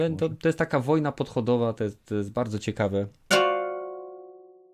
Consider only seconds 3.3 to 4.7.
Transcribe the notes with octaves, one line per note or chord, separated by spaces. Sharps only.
F4 F#4 C5 D5 F5 F#5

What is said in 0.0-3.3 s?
to, to jest taka wojna podchodowa, to jest, to jest bardzo ciekawe.